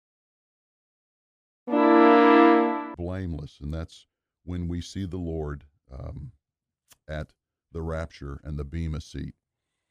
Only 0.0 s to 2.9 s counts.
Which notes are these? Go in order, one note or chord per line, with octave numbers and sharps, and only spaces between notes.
A#3 D4 E4